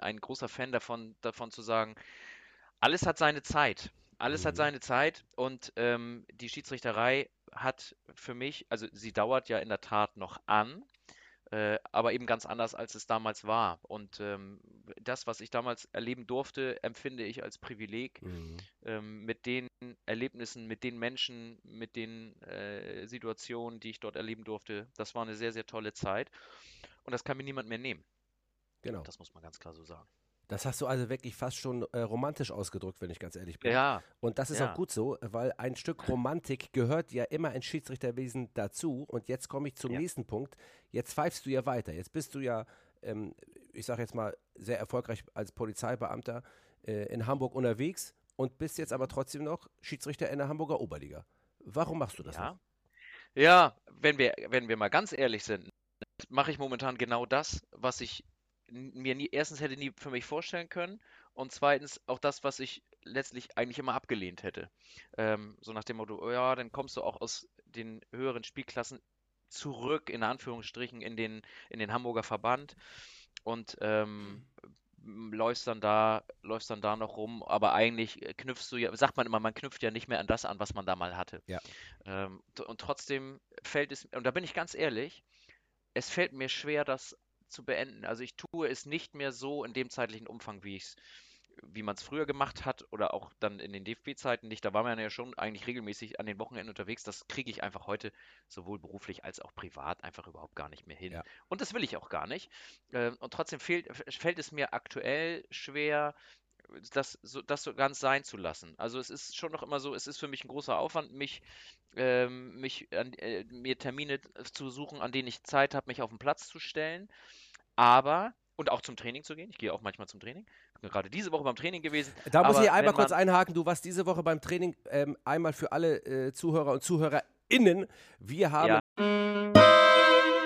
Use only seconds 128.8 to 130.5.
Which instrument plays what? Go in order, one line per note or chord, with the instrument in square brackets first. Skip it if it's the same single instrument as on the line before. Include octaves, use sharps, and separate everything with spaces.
[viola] G#3
[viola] E4 C5 [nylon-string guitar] D#5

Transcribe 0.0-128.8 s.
ein großer Fan davon, davon zu sagen, alles hat seine Zeit. Alles mhm. hat seine Zeit und ähm, die Schiedsrichterei hat für mich, also sie dauert ja in der Tat noch an, äh, aber eben ganz anders, als es damals war. Und ähm, das, was ich damals erleben durfte, empfinde ich als Privileg, mhm. ähm, mit den Erlebnissen, mit den Menschen, mit den äh, Situationen, die ich dort erleben durfte. Das war eine sehr, sehr tolle Zeit. Und das kann mir niemand mehr nehmen. Genau. Das muss man ganz klar so sagen. Das hast du also wirklich fast schon äh, romantisch ausgedrückt, wenn ich ganz ehrlich bin. Ja. Und das ist ja. auch gut so, weil ein Stück Romantik gehört ja immer ins Schiedsrichterwesen dazu. Und jetzt komme ich zum Ja. nächsten Punkt. Jetzt pfeifst du ja weiter. Jetzt bist du ja, ähm, ich sage jetzt mal, sehr erfolgreich als Polizeibeamter äh, in Hamburg unterwegs und bist jetzt aber trotzdem noch Schiedsrichter in der Hamburger Oberliga. Warum machst du das Ja. noch? Ja, wenn wir, wenn wir mal ganz ehrlich sind, mache ich momentan genau das, was ich mir nie, erstens hätte nie für mich vorstellen können und zweitens auch das, was ich letztlich eigentlich immer abgelehnt hätte. Ähm, so nach dem Motto, oh ja, dann kommst du auch aus den höheren Spielklassen zurück, in Anführungsstrichen, in den, in den Hamburger Verband und ähm, läufst dann da, läufst dann da noch rum, aber eigentlich knüpfst du ja, sagt man immer, man knüpft ja nicht mehr an das an, was man da mal hatte. Ja. Ähm, und trotzdem fällt es, und da bin ich ganz ehrlich, es fällt mir schwer, das zu beenden. Also ich tue es nicht mehr so in dem zeitlichen Umfang, wie ich es wie man es früher gemacht hat oder auch dann in den DFB-Zeiten nicht. Da war man ja schon eigentlich regelmäßig an den Wochenenden unterwegs. Das kriege ich einfach heute sowohl beruflich als auch privat einfach überhaupt gar nicht mehr hin. Ja. Und das will ich auch gar nicht. Ähm, Und trotzdem fehlt, fällt es mir aktuell schwer, das so, das so ganz sein zu lassen. Also es ist schon noch immer so, es ist für mich ein großer Aufwand, mich, ähm, mich äh, mir Termine zu suchen, an denen ich Zeit habe, mich auf den Platz zu stellen. Aber und auch zum Training zu gehen. Ich gehe auch manchmal zum Training. Bin gerade diese Woche beim Training gewesen. Da muss ich einmal kurz einhaken. Du warst diese Woche beim Training ähm, einmal für alle äh, Zuhörer und ZuhörerInnen. Wir haben Ja.